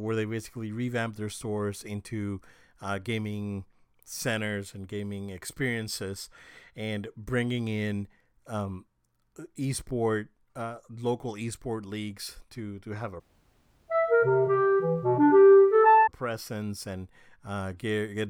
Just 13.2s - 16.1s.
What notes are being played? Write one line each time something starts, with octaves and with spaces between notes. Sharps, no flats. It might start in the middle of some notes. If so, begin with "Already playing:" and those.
E5
A#4
C3
G4
E3
B2
D4
G4
A4
A5